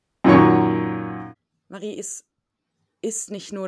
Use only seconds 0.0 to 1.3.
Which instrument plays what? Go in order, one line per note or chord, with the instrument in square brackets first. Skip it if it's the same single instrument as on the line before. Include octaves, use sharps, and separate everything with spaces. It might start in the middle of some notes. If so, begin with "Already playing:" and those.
[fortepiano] F#2 A#2 D#3 F#4 C#5 C#6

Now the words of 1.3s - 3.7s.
Marie, ist, ist nicht nur